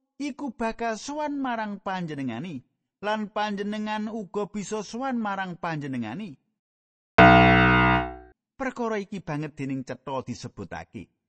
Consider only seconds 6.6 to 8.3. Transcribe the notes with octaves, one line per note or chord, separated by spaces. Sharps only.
B1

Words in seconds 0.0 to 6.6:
iku bakal sowan marang panjenengani lan panjenengan uga bisa sowan marang panjenengani.